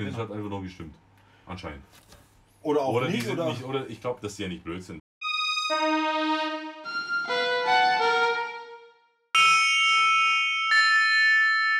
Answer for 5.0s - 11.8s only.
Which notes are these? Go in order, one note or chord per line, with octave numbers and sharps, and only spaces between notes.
D#6
D#4
F6
B4 F5
F#5 A5
A#4
E6 C#7 D#7 F7 G7
A6 C#7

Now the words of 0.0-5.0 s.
Okay, ja, das genau. hat einfach nur gestimmt. Anscheinend. Oder auch Oder, nicht, oder, nicht, oder ich glaube, dass die ja nicht blöd sind,